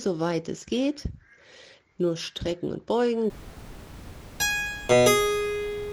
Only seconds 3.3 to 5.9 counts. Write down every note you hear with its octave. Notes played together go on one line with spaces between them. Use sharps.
G#5
B2
G#4